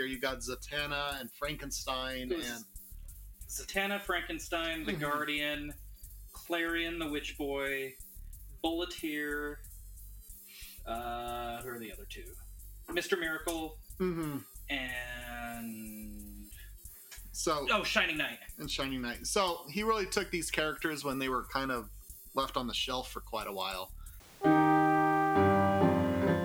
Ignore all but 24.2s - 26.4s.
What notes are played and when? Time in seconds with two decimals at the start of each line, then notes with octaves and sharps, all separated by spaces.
24.44 D#3 D#4 G4
25.35 G2 G3
25.81 F2 F3
26.21 G3
26.27 F3